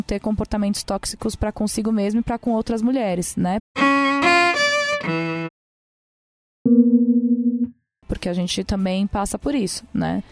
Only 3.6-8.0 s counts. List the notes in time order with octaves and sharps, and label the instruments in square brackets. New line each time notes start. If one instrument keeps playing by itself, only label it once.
[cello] C#4
F4
D5
E3
[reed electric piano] A#3 B3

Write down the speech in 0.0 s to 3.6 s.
ter comportamentos tóxicos para consigo mesmo e para com outras mulheres, né?